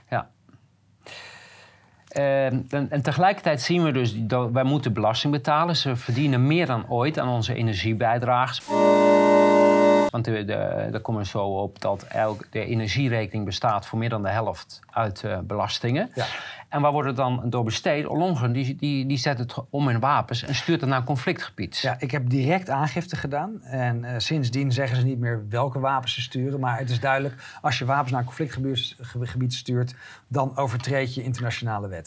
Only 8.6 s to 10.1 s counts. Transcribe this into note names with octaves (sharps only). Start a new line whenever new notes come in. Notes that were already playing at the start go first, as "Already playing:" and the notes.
A#2 G#3 D4 A5 A#5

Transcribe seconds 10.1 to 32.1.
Want de, de, daar komen we zo op dat elk, de energierekening bestaat voor meer dan de helft uit uh, belastingen. Ja. En waar wordt het dan door besteed? Ollongren die, die, die zet het om in wapens en stuurt het naar een conflictgebied. Ja, ik heb direct aangifte gedaan. En uh, sindsdien zeggen ze niet meer welke wapens ze sturen. Maar het is duidelijk, als je wapens naar een conflictgebied stuurt... dan overtreed je internationale wet.